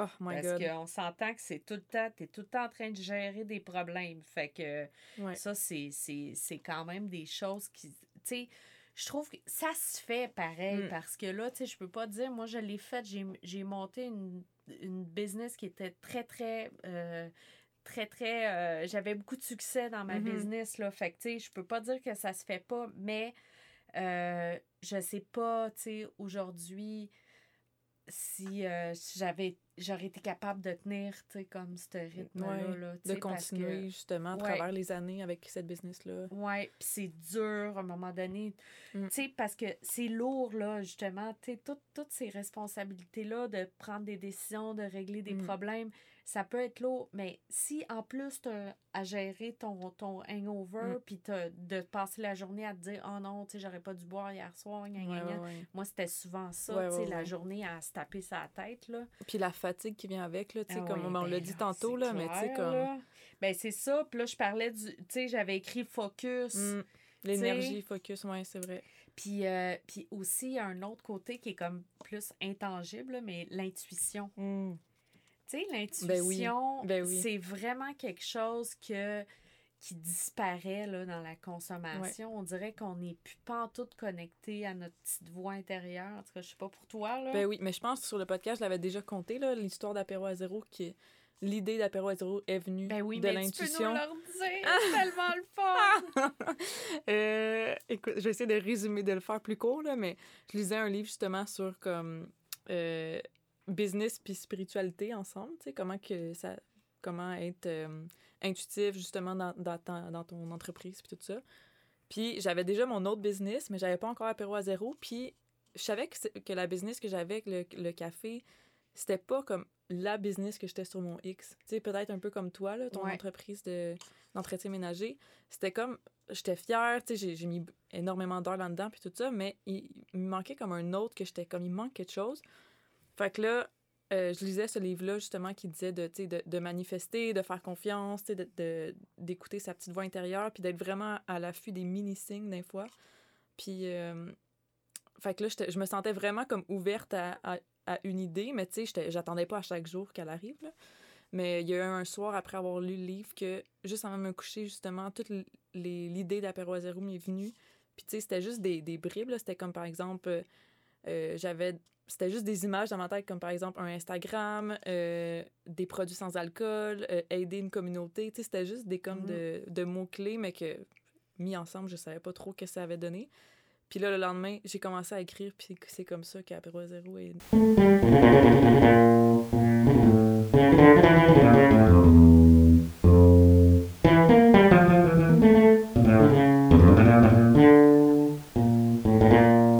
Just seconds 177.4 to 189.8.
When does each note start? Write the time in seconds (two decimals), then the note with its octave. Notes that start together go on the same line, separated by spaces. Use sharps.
177.53 A3
177.77 G3
178.03 A#2
178.12 C#3
178.22 A#2
178.32 C#3
178.43 A#2
178.52 C#3
178.62 A#2
178.73 C#3
178.82 A#2
179.53 A#2
179.87 C#3
179.95 A#2
180.03 A2
180.54 C#3
180.72 E3
180.78 D3
180.96 F3
181.03 E3
181.16 E3
181.28 E3
181.35 C#3
181.41 A#2
181.53 C#3
181.71 A2
181.87 F2
182.04 E2
183.04 F2
184.04 E3
184.29 A#3
184.54 G3
184.71 F3
184.88 F3
185.04 E3
185.17 E3
185.29 A#3
185.42 A3
185.54 A3
185.96 A#2
186.05 A2
186.20 D3
186.30 C#3
186.71 E2
186.79 F2
186.88 G2
186.97 A2
187.05 A#2
187.23 A2
187.30 A#2
187.55 D3
188.56 A#2
189.05 A2
189.21 A2
189.31 A#2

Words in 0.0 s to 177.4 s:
Oh my Parce qu'on s'entend que c'est tout le temps, t'es tout le temps en train de gérer des problèmes. Fait que Ouais. ça, c'est, c'est, c'est quand même des choses qui. Tu sais, je trouve que ça se fait pareil Mm. parce que là, tu sais, je peux pas dire, moi, je l'ai fait, j'ai, j'ai monté une, une business qui était très, très. euh, très, très. euh, j'avais beaucoup de succès dans ma Mhm. business, là. Fait que, tu sais, je peux pas dire que ça se fait pas, mais euh, je sais pas, tu sais, aujourd'hui, si, euh, si j'avais. J'aurais été capable de tenir, tu sais, comme ce rythme-là. Ouais, là, tu de que- continuer justement à Ouais. travers les années avec cette business-là. Ouais, puis c'est dur à un moment donné. Mm. Tu sais, parce que c'est lourd, là, justement. Tu sais, tout- toutes ces responsabilités-là de prendre des décisions, de régler des Mm. problèmes, ça peut être lourd. Mais si, en plus, tu à gérer ton, ton hangover, Mm. puis de passer la journée à te dire «Oh non, tu sais, j'aurais pas dû boire hier soir, gna, gna, Ouais, gna. ouais, ouais. Moi, c'était souvent ça, Ouais, tu sais, la journée à se taper sa tête, là. Puis la fatigue qui vient avec, là, tu sais, Ah comme on l'a ben dit tantôt, là, mais tu sais, comme. là. Ben, c'est ça. Puis là, je parlais du... Tu sais, j'avais écrit «focus hmm, L'énergie, focus, ouais, c'est vrai. Puis, euh, puis aussi, il y a un autre côté qui est comme plus intangible, mais l'intuition. Tu sais, l'intuition, Ben oui. c'est vraiment quelque chose que, qui disparaît là, dans la consommation. On dirait qu'on n'est plus pas en tout connecté à notre petite voix intérieure. En tout cas, je sais pas pour toi. Là. Ben oui, mais je pense que sur le podcast, je l'avais déjà compté, là, l'histoire d'apéro à zéro, qui l'idée d'apéro à zéro est venue Ben oui, de mais tu peux nous l'intuition. leur dire. C'est tellement le fun. Euh, écoute, je vais essayer de résumer, de le faire plus court, là, mais je lisais un livre justement sur comme euh, business puis spiritualité ensemble, tu sais, comment que ça comment être euh, intuitif, justement, dans, dans, dans, ton entreprise, puis tout ça. Puis j'avais déjà mon autre business, mais j'avais pas encore apéro à zéro. Puis je savais que, que la business que j'avais, le, le café, c'était pas comme la business que j'étais sur mon X. Tu sais, peut-être un peu comme toi, là, ton entreprise d'entretien ménager. C'était comme, j'étais fière, tu sais, j'ai mis énormément d'heures là-dedans, puis tout ça, mais il, me manquait comme un autre que j'étais comme, il manque quelque chose. Fait que là, euh, je lisais ce livre-là, justement, qui disait de, de, de manifester, de faire confiance, d'écouter sa petite voix intérieure, puis d'être vraiment à l'affût des mini-signes, des fois. Puis, euh, fait que là, je me sentais vraiment comme ouverte à, à une idée, mais tu sais, j'attendais pas à chaque jour qu'elle arrive. Mais il y a eu un soir après avoir lu le livre que, juste avant de me coucher, justement, toute l'idée d'apéro zéro m'est venue. Puis tu sais, c'était juste des, des bribes. C'était comme, par exemple, euh, j'avais... C'était juste des images dans ma tête, comme par exemple un Instagram, euh, des produits sans alcool, aider une communauté. Tu sais, c'était juste des comme de, de mots-clés, mais que, mis ensemble, je savais pas trop ce que ça avait donné. Puis là, le lendemain, j'ai commencé à écrire, puis c'est comme ça qu'Apéro Zéro est,